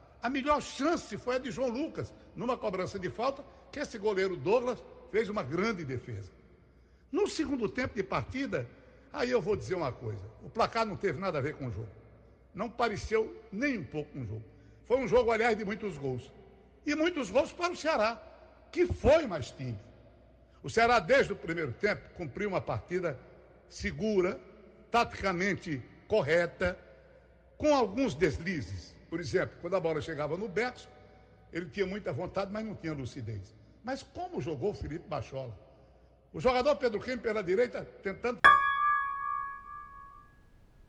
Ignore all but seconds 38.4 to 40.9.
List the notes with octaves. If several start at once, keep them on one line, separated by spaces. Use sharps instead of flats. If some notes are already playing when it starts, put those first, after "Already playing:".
C#6 D6 G#6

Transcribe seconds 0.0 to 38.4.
a melhor chance foi a de João Lucas, numa cobrança de falta, que esse goleiro Douglas fez uma grande defesa. No segundo tempo de partida, aí eu vou dizer uma coisa: o placar não teve nada a ver com o jogo. Não pareceu nem um pouco um jogo. Foi um jogo, aliás, de muitos gols. E muitos gols para o Ceará, que foi mais time. O Ceará, desde o primeiro tempo, cumpriu uma partida segura, taticamente correta, com alguns deslizes. Por exemplo, quando a bola chegava no Betis, ele tinha muita vontade, mas não tinha lucidez. Mas como jogou o Felipe Bachola? O jogador Pedro Quem pela direita, tentando